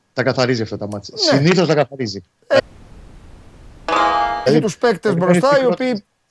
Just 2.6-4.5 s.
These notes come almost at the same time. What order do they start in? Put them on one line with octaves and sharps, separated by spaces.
E3 G#3 A#3